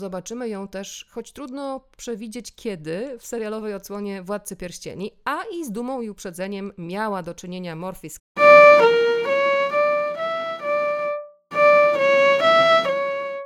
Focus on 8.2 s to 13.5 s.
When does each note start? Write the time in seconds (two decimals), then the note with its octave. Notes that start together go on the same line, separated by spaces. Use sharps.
8.39 D5
8.83 A#4
9.29 C#5
9.74 D5
10.19 E5
10.63 D5
11.54 D5
11.98 C#5
12.44 E5
12.89 C#5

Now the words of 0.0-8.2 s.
zobaczymy ją też, choć trudno przewidzieć kiedy, w serialowej odsłonie Władcy Pierścieni, a i z dumą i uprzedzeniem miała do czynienia Morphys